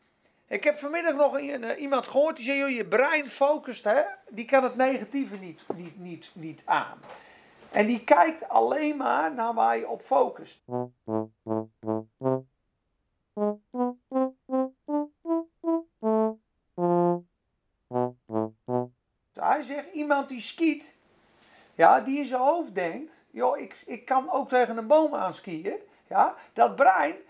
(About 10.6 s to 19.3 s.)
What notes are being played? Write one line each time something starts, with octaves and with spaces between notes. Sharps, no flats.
B2
A2
A2
A2
C3
G#3
B3
C4
C4
D4
E4
E4
A3
F3
B2
A2
B2